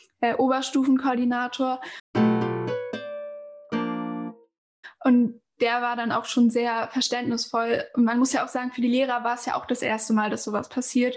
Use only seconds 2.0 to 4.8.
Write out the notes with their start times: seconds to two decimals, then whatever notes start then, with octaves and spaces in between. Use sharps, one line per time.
2.15 B2 F#3 A3 F4 G4
2.41 F4 G4
2.67 B4 C#5
2.93 C5 D5
3.72 F3 A#3 D4 A#4 C5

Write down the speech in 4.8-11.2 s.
Und der war dann auch schon sehr verständnisvoll. Und man muss ja auch sagen, für die Lehrer war es ja auch das erste Mal, dass sowas passiert.